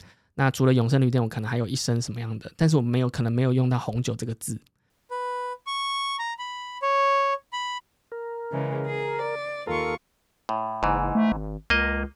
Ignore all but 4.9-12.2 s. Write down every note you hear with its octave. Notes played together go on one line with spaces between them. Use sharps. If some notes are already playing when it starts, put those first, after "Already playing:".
B4
C#6
A#5
B5
C#5
B5
A#4
C#3 E3 G#3
G#4
D5
D#2 F4 A4 A#4 C#6
A2
F#1 G#2 E3
A3
G#1
C#2 A#3 D#5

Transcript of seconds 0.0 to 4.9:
那除了永生旅店，我可能还有一生什么样的，但是我没有可能没有用到红酒这个字，